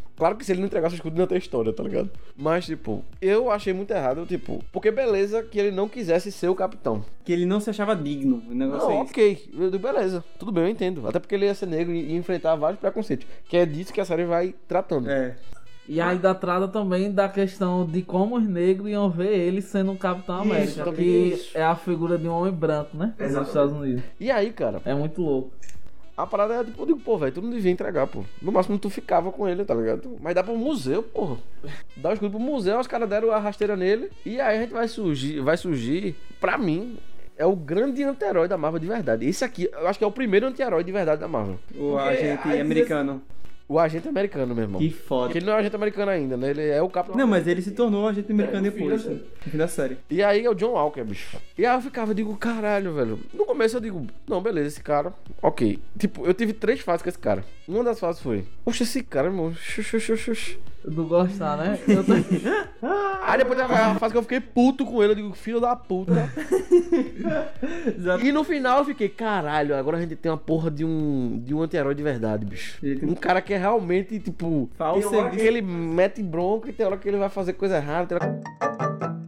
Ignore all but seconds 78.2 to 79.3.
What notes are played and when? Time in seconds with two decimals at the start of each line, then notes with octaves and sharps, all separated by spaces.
78.21 D#3 G3 A3 B3
78.46 A#5
78.61 A3 A#3 C#4 C#5 D5
78.80 C3 D#3 A3 D5
79.02 A1 E3 E4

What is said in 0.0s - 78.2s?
Claro que se ele não entregasse o escudo, não ia ter história, tá ligado? Mas, tipo, eu achei muito errado, tipo, porque beleza que ele não quisesse ser o capitão. Que ele não se achava digno. O negócio Não, é isso. ok, eu digo, beleza, tudo bem, eu entendo. Até porque ele ia ser negro e ia enfrentar vários preconceitos. Que é disso que a série vai tratando. É. E ainda trata também da questão de como os negros iam ver ele sendo um Capitão Isso, América. que isso. é a figura de um homem branco, né? Nos Exatamente. Estados Unidos. E aí, cara? É muito louco. A parada é tipo, eu digo, pô, velho, tu não devia entregar, pô. No máximo tu ficava com ele, tá ligado? Mas dá pro museu, porra. Dá o escudo pro museu, os caras deram a rasteira nele. E aí a gente vai surgir, vai surgir, pra mim, é o grande anti-herói da Marvel de verdade. Esse aqui, eu acho que é o primeiro anti-herói de verdade da Marvel. O Porque agente americano. O agente americano, meu irmão. Que foda. Porque ele não é agente americano ainda, né? Ele é o Capitão Não, mas ele se tornou agente americano É, no fim depois. da No fim da série. E aí é o John Walker, bicho. E aí eu ficava, eu digo, caralho, velho. No começo eu digo, não, beleza, esse cara, ok. Tipo, eu tive três fases com esse cara. Uma das fases foi, oxe, esse cara, irmão, xux, xux, xux. Do gostar, né? Eu tô... Aí depois teve a fase que eu fiquei puto com ele, eu digo, filho da puta. e no final eu fiquei, caralho, agora a gente tem uma porra de um, de um anti-herói de verdade, bicho. Um cara que é realmente, tipo, que ele mete bronca e tem hora que ele vai fazer coisa errada, tem hora